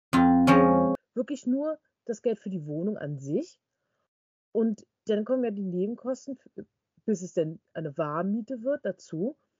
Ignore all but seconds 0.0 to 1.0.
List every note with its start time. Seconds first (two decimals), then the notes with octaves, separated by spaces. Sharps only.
0.13 F2 F4
0.47 F3 G#3 C#4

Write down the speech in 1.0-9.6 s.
wirklich nur das Geld für die Wohnung an sich. Und dann kommen ja die Nebenkosten, bis es denn eine Warmmiete wird, dazu,